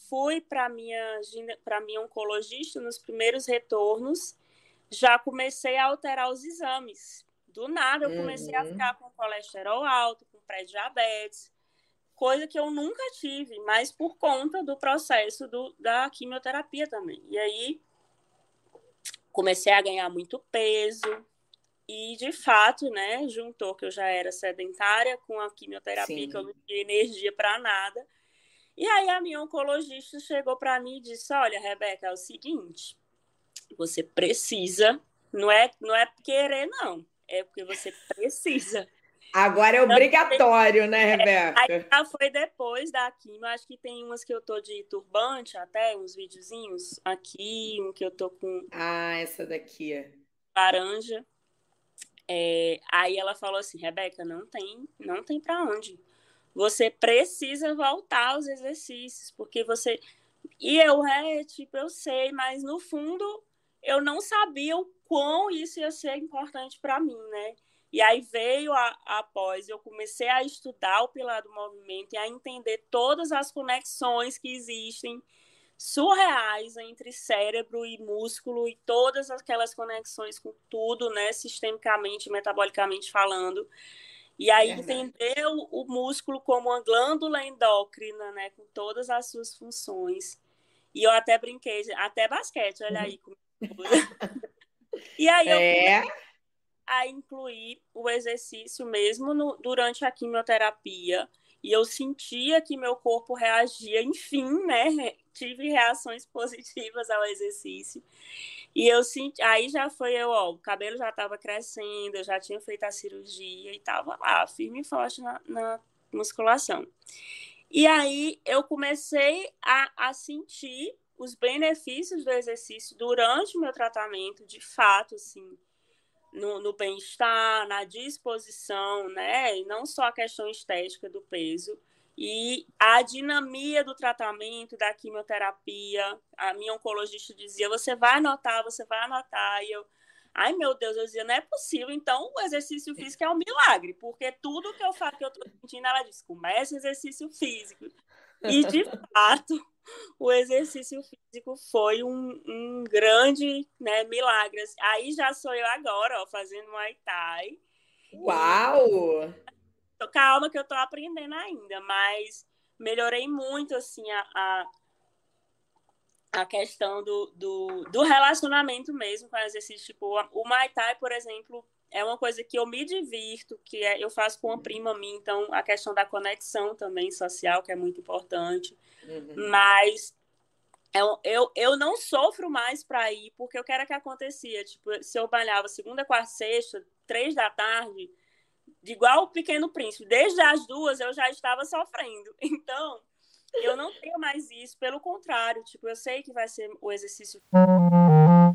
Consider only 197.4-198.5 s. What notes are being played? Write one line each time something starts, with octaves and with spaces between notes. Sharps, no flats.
F#3
F#3
F3
F3
D#3
F3